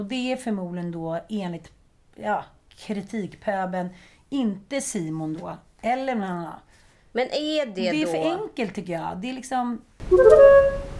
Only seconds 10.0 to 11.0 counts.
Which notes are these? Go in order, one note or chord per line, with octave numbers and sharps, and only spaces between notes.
F#4
C5
A4
D#5
C#5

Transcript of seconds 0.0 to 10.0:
det är förmodligen då enligt ja, kritikpöben inte Simon då. Eller någon annan. Men är det, Det är då... för enkelt tycker jag. Det är liksom...